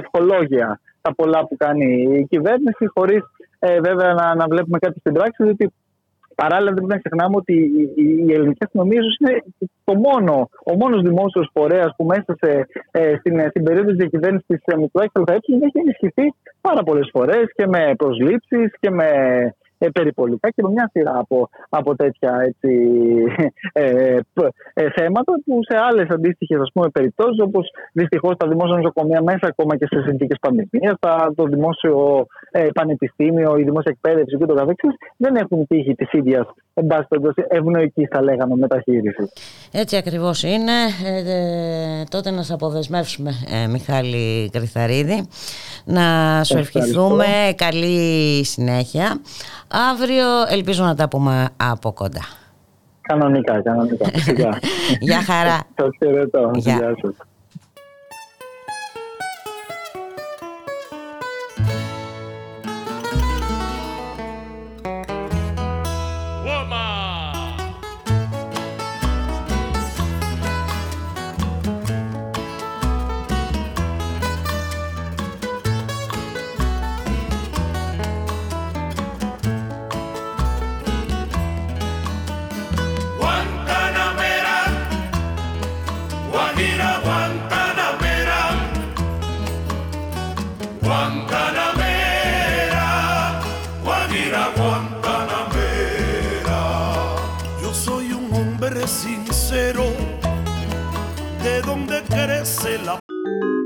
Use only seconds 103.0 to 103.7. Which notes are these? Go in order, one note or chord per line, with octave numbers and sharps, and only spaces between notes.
D#4 F#4
G3 G4 A4
C4 D#4 F#4 G#4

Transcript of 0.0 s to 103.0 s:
ευχολόγια τα πολλά που κάνει η κυβέρνηση, χωρίς ε, βέβαια να, να βλέπουμε κάτι στην πράξη, διότι Παράλληλα, δεν πρέπει να ξεχνάμε ότι η, ελληνική αστυνομία ίσω είναι το μόνο, ο μόνος δημόσιος φορέας που μέσα σε, ε, στην, στην περίοδο της διακυβέρνησης της ε, Μητράκη έχει ενισχυθεί πάρα πολλές φορές και με προσλήψεις και με ε, περιπολικά και με μια σειρά από, από τέτοια έτσι, ε, ε, θέματα που σε άλλες αντίστοιχες περιπτώσεις, όπως δυστυχώς τα δημόσια νοσοκομεία μέσα ακόμα και σε συνθήκες πανδημίας, το δημόσιο ε, πανεπιστήμιο, η δημόσια εκπαίδευση κ.ο.κ. δεν έχουν τύχει της ίδιας εν πάση ευνοϊκή θα λέγαμε μεταχείριση. Έτσι ακριβώς είναι. Ε, ε, τότε να σε αποδεσμεύσουμε ε, Μιχάλη Κρυθαρίδη. Να σου ευχηθούμε καλή συνέχεια. Αύριο ελπίζω να τα πούμε από κοντά. Κανονικά, κανονικά. Γεια χαρά. Σας χαιρετώ. Γεια σας. La